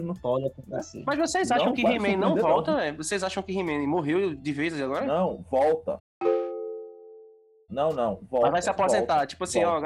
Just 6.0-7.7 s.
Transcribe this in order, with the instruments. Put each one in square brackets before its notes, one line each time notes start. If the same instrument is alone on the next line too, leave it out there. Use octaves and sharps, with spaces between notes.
[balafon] F4 C5 [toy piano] A4 G5